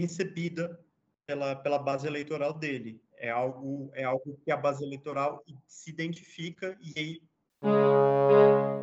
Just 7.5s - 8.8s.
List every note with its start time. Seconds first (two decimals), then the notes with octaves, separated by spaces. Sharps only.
7.64 C#3 G#3
8.29 G#3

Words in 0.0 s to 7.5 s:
recebida pela, pela base eleitoral dele. É algo, é algo que a base eleitoral se identifica e aí